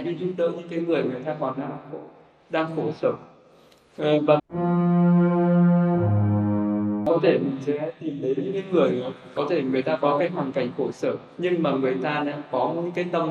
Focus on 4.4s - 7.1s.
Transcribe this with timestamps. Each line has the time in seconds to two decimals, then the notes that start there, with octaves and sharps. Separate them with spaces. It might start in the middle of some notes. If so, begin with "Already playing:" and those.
4.52 F3
5.97 G#2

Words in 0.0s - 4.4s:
đi giúp đỡ những cái người người ta còn đang khổ đang khổ sở. Và